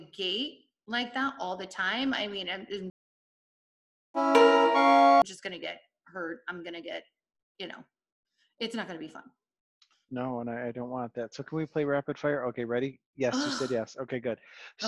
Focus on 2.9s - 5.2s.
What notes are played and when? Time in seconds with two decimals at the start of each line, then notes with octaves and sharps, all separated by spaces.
4.16 C#4 E4
4.35 A#4
4.75 C#4 F5 C#6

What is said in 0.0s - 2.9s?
gate like that all the time, I mean, I'm, I'm